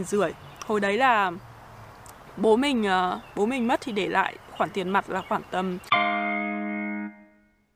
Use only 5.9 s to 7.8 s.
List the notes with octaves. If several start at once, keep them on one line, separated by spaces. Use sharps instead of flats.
G#3 D#4 F5 C6 D6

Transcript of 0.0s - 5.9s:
rưỡi. Hồi đấy là bố mình uh, bố mình mất thì để lại khoản tiền mặt là khoảng tầm